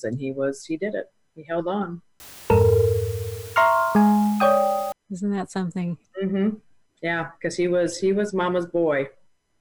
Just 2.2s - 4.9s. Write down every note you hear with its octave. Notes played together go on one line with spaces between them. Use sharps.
F2 G#2 A4 A#4
E5 A#5 C6 C#6 F6
G#3 G#5
C#5 D5 G5 D#6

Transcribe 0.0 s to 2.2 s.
And he was, he did it. He held on.